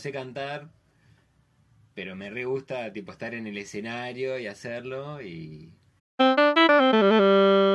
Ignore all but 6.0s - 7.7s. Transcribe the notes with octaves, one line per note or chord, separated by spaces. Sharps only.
C4
D4
E4
D4
C4
A3
G3
A3
G3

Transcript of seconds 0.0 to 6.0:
sé cantar, pero me re gusta tipo estar en el escenario y hacerlo. Y,